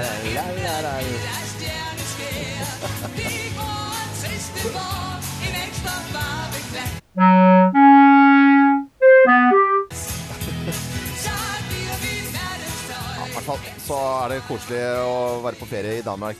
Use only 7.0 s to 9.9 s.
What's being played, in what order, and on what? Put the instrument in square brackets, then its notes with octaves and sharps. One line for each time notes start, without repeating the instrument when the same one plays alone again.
[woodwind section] F#3
C#4
C5
B3
G4